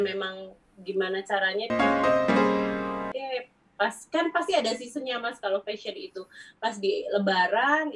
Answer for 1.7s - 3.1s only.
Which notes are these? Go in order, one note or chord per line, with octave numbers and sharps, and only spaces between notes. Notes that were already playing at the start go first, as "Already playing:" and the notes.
Already playing: A#2 C5 D#5
G#3 C#4 C#5 F5
C3 C5 D#5
G3 A#3 C#4
G#4 C5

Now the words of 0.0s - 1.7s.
memang gimana caranya